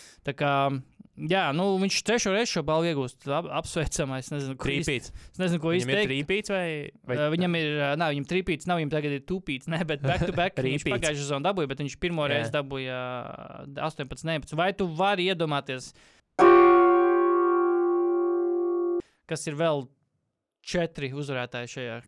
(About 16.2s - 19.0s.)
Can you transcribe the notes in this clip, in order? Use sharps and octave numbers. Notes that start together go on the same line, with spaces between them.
F4 G4 C#5 F#5